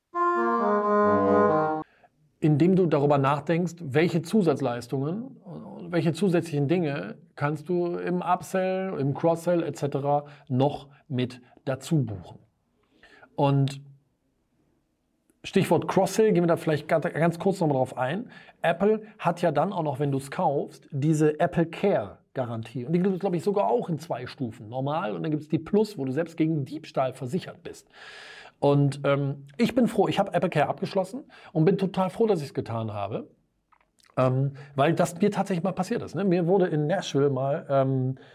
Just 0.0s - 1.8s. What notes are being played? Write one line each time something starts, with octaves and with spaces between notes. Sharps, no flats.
F4
A#3
G#3
G#3
G2
G#3
D#3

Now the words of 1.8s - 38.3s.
Indem du darüber nachdenkst, welche Zusatzleistungen, welche zusätzlichen Dinge kannst du im Upsell, im Cross-Sell etc. noch mit dazu buchen. Und Stichwort Cross-Sell, gehen wir da vielleicht ganz kurz nochmal drauf ein. Apple hat ja dann auch noch, wenn du es kaufst, diese Apple Care Garantie. Und die gibt es, glaube ich, sogar auch in zwei Stufen. Normal und dann gibt es die Plus, wo du selbst gegen Diebstahl versichert bist. Und ähm, ich bin froh, ich habe AppleCare abgeschlossen und bin total froh, dass ich es getan habe. Ähm, weil das mir tatsächlich mal passiert ist. Ne? Mir wurde in Nashville mal ähm,